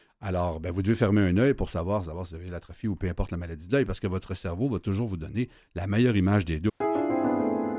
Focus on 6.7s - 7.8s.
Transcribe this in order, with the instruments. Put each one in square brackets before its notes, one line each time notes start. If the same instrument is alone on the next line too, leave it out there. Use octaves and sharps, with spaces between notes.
[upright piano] E4 G#4
D4 F4
C4 E4
B3 D4
A3 C4